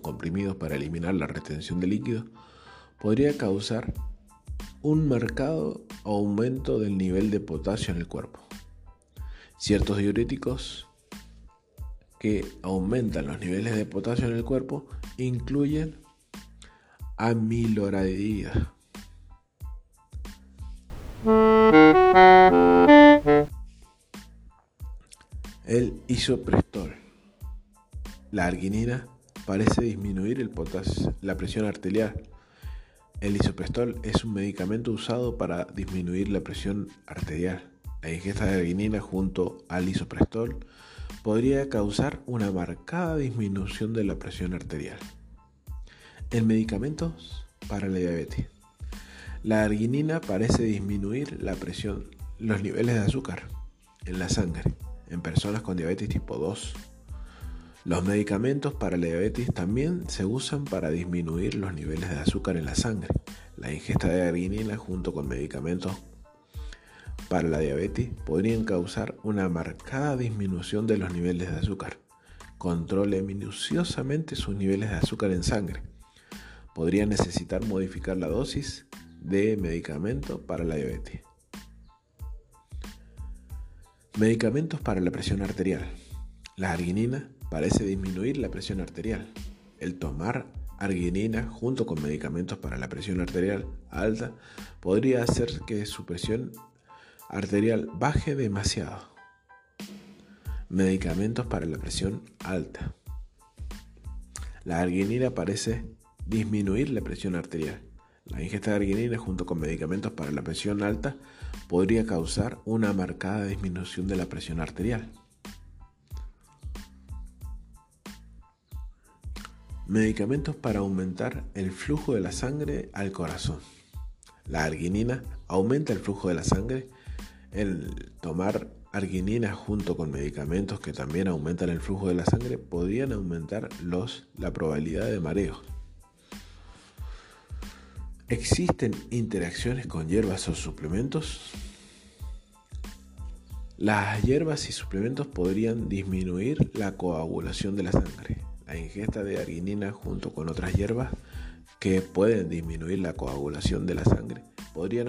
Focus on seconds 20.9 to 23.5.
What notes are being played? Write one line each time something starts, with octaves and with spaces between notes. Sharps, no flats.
A3
D#3
F#4
F#3
F2
D4
D3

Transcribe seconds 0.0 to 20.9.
comprimidos para eliminar la retención de líquidos podría causar un marcado aumento del nivel de potasio en el cuerpo. Ciertos diuréticos que aumentan los niveles de potasio en el cuerpo incluyen amiloradida,